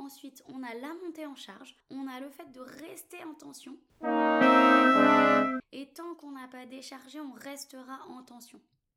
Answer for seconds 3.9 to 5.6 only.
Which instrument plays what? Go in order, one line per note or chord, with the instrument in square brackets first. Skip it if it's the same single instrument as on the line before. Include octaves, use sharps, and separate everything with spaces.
[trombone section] A#3 C#4 D#4
[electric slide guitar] C4 [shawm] E5
[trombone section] C#3 G#3 D4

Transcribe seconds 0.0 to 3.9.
Ensuite, on a la montée en charge, on a le fait de rester en tension